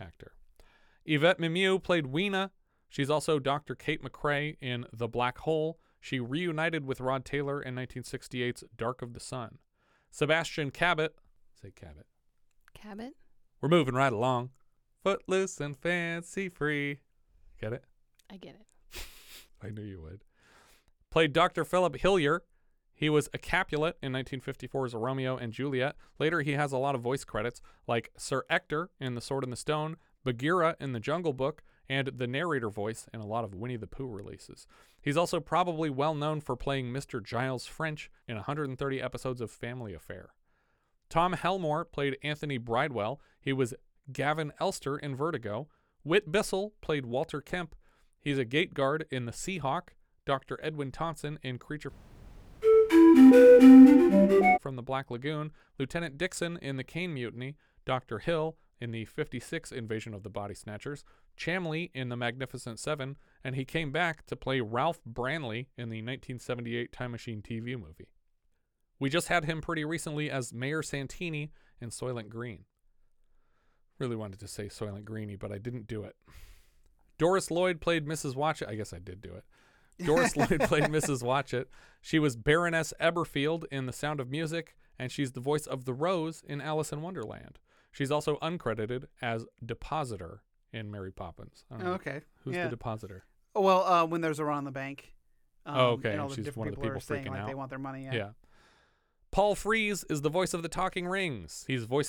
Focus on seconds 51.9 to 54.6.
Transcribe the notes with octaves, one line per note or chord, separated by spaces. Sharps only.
A4
E4
C4
B4
C4
D4
F4
G3
G4
F#5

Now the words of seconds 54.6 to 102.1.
from the Black Lagoon. Lieutenant Dixon in The Caine Mutiny. Dr. Hill in the 56 Invasion of the Body Snatchers. Chamlee in The Magnificent Seven. And he came back to play Ralph Branley in the 1978 Time Machine TV movie. We just had him pretty recently as Mayor Santini in Soylent Green. Really wanted to say Soylent Greeny, but I didn't do it. Doris Lloyd played Mrs. Watchett. I guess I did do it. Doris Lloyd played Mrs. Watchett. She was Baroness Eberfield in The Sound of Music, and she's the voice of the Rose in Alice in Wonderland. She's also uncredited as Depositor in Mary Poppins. I don't know. Okay. Who's Yeah. the Depositor? Oh, well, uh, when there's a run on the bank. Um, oh, okay. And all the she's one of the people, people are saying freaking like out. they want their money. Yeah. Yeah. Paul Frees is the voice of the Talking Rings. He's voice